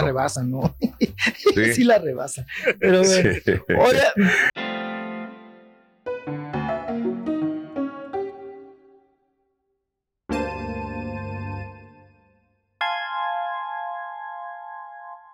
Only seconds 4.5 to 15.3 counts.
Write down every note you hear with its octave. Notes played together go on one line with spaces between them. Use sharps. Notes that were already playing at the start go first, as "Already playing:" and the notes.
F3 G3 A3 B3 C4 F4
B4
D3
D2
E5
A#3
F#3
D#4
D#3
C#4
G4
D2 G2 A#3 C5 A5 D#7
F5 G#5 A5 C6 G#6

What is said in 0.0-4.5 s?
rebasan, ¿no? Sí. sí la rebasan. Pero. Sí. Oye,